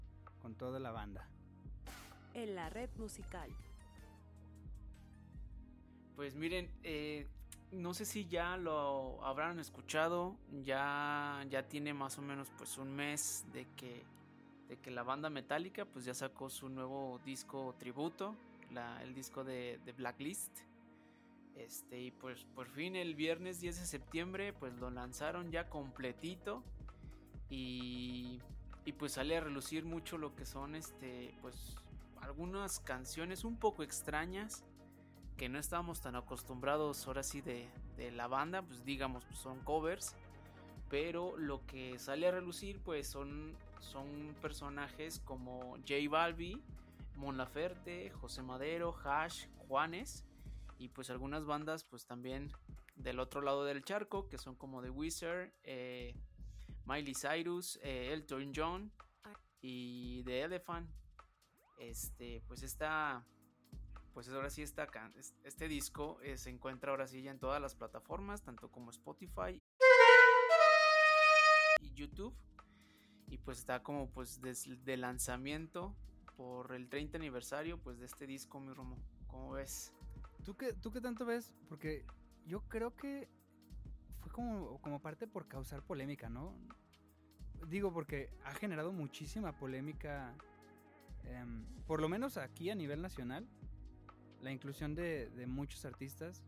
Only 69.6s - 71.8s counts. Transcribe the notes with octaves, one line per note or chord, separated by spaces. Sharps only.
C5
B4
A#4
B4
E5
D#5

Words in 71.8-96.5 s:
y YouTube. Y pues está como pues desde lanzamiento por el 30 aniversario pues de este disco, mi Romo. ¿Cómo ves? ¿Tú qué, ¿Tú qué tanto ves? Porque yo creo que fue como, como parte por causar polémica, ¿no? Digo porque ha generado muchísima polémica, em, por lo menos aquí a nivel nacional, la inclusión de, muchos artistas.